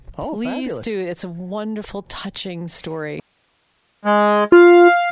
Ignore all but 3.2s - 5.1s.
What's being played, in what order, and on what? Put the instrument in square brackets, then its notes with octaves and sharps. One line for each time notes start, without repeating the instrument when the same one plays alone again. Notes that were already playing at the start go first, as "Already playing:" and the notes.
[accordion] G#3
[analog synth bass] F4 [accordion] F5